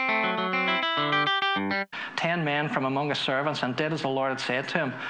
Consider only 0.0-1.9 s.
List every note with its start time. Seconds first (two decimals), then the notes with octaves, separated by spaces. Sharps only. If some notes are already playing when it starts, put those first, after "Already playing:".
Already playing: C4
0.09 A3
0.24 F#3
0.38 F#3
0.53 C4
0.68 E4
0.83 E4
0.97 D3
1.12 G4
1.27 G4
1.42 G4
1.56 G2
1.71 G3